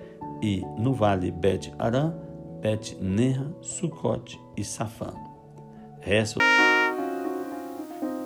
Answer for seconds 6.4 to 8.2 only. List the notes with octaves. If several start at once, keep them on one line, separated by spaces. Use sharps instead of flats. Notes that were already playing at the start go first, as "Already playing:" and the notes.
Already playing: C4 D#4 A#4
D#4 F#4
C#4 F4
D#4 F#4
F#4
C#4 F4
D#4
F4
C4 D#4